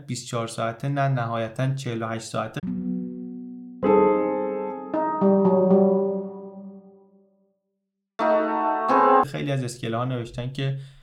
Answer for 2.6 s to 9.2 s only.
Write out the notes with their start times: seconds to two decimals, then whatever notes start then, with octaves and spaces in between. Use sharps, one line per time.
2.63 F#3 B3
3.83 G3 C4 D#4 G#4 A4
4.94 D#4
5.21 G3
5.45 F#3
5.70 G3
8.19 A3 D#4 F#4
8.88 B3 C4 G#4 C#5